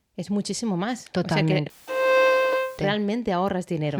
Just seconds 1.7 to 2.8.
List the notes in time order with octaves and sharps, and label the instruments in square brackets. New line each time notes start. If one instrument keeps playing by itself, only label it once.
[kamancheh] C5